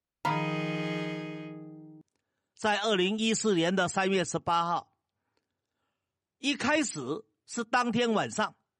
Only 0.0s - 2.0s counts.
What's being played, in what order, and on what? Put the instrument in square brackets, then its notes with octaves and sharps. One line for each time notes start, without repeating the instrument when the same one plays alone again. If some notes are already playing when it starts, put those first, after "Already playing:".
[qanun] D#3 [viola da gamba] F3 D#4 G#4 [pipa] F5 A#5 B5